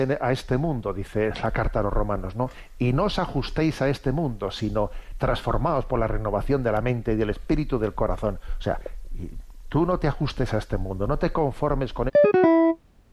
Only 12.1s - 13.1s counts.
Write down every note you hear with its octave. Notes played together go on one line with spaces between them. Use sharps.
D5
G#4
F#4
E4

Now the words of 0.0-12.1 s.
a este mundo, dice la carta a los romanos, ¿no? Y no os ajustéis a este mundo, sino transformaos por la renovación de la mente y del espíritu del corazón. O sea, tú no te ajustes a este mundo, no te conformes con